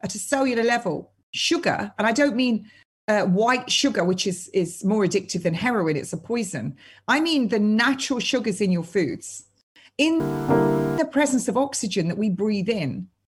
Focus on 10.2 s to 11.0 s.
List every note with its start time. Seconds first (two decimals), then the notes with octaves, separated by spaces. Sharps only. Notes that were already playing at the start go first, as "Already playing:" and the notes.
Already playing: D3 G3 A#3 E4
10.48 D3 G3 A#3 E4